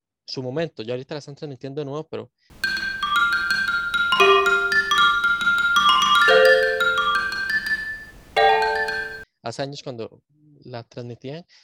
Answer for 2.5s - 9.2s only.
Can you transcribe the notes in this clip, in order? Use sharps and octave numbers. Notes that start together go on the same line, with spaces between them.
G6
G6
D6
F6
G6
G6
F6
F6
C6
G4 F5 D6
F6
A6
D6
F6
F6
F6
F6
D6
C6
D6
F6
A6
A4 C5 F5 G6
A6
G6
F6
D6
G6
G6
A6
A6
A4 D5 F5 G5
A5
G6
A6
G6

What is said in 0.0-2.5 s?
su momento, ya ahorita la están transmitiendo de nuevo, pero